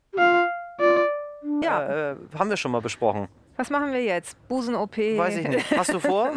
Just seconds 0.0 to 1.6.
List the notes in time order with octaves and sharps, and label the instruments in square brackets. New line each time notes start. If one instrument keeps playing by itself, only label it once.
[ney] G4
[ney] F4 [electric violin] F5
[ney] F4 [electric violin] D5
[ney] D4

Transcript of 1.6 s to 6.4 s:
Ja. äh, äh, haben wir schon mal besprochen. Was machen wir jetzt? Busen-OP? Weiß ich nicht. Hast du vor?